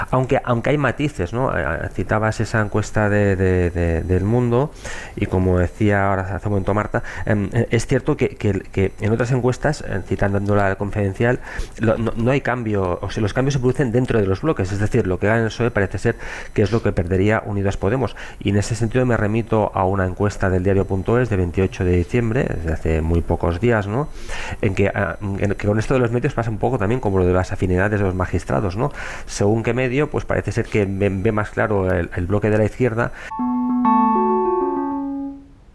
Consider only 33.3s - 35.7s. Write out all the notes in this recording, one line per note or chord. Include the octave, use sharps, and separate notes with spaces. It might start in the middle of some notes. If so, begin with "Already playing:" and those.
Already playing: A5 C#6
B3
B3
B3
A3 A5 C#6
A3
F#4
F#4
F4
C#4
C#4
C#4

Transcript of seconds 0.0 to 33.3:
Aunque, aunque hay matices, ¿no? Eh, citabas esa encuesta de, del mundo y como decía ahora hace un momento Marta, em, es cierto que, que, en otras encuestas, citando la confidencial, no, hay cambio, o sea, los cambios se producen dentro de los bloques, es decir, lo que gana el PSOE parece ser que es lo que perdería Unidas Podemos. Y en ese sentido me remito a una encuesta del diario.es de 28 de diciembre, desde hace muy pocos días, ¿no? En que, ah, en, que con esto de los medios pasa un poco también como lo de las afinidades de los magistrados, ¿no? Según qué medio, pues parece ser que ve, más claro el, bloque de la izquierda